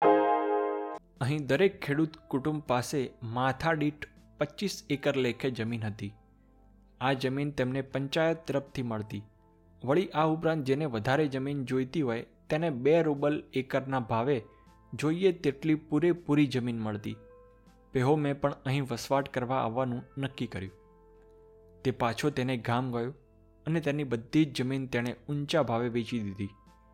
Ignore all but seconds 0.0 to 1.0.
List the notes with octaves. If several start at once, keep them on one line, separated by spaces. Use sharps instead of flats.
D#4 G#4 A#4 C5 F5 G#5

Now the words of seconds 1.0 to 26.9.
અહીં દરેક ખેડૂત કુટુંબ પાસે માથાડીઠ પચીસ એકર લેખે જમીન હતી. આ જમીન તેમને પંચાયત તરફથી મળતી. વળી આ ઉપરાંત જેને વધારે જમીન જોઈતી હોય તેને બે રૂબલ એકરના ભાવે જોઈએ તેટલી પૂરેપૂરી જમીન મળતી. પેહોમે પણ અહીં વસવાટ કરવા આવવાનું નક્કી કર્યું. તે પાછો તેને ગામ ગયો અને તેની બધી જ જમીન તેણે ઊંચા ભાવે વેચી દીધી.